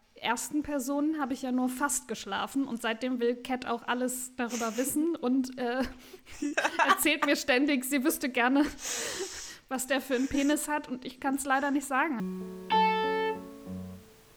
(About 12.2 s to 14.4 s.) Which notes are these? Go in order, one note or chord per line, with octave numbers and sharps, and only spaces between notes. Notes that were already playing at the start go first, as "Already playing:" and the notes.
Already playing: F#3
A3
F#3 A4
C#4
A3
F#2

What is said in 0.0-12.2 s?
ersten Person habe ich ja nur fast geschlafen und seitdem will Cat auch alles darüber wissen und äh, erzählt mir ständig, sie wüsste gerne, was der für einen Penis hat und ich kann es leider nicht sagen.